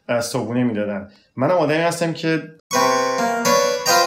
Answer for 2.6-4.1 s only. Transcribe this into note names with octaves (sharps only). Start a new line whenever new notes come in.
C3 B4 C#6
A#3
D4 B4 C#5
F4 B4 C5 D#5 G5 A#5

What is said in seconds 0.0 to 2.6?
صبحونه می‌دادن. منم آدمی هستم که